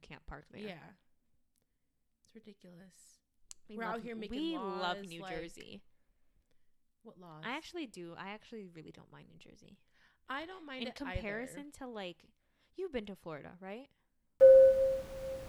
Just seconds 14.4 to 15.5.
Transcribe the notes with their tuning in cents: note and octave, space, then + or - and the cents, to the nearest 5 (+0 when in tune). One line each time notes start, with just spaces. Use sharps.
C5 +25